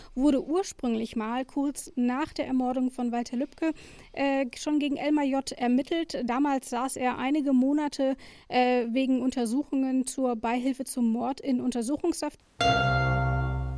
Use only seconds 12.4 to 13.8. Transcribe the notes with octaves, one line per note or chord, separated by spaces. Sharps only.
C2 F5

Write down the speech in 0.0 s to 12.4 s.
wurde ursprünglich mal kurz nach der Ermordung von Walter Lübcke äh, schon gegen Elmar J. ermittelt. Damals saß er einige Monate äh, wegen Untersuchungen zur Beihilfe zum Mord in Untersuchungshaft.